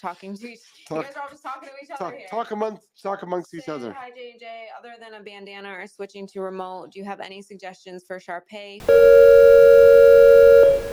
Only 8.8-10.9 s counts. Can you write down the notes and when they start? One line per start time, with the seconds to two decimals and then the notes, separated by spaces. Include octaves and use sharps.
8.89 A#4 C#5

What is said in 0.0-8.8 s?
talking to each. Talk- you guys are all just talking to each other Talk, here." talk amongst talk amongst each other. Hi J and J. Other than a bandana or switching to remote, do you have any suggestions for Shar-Pei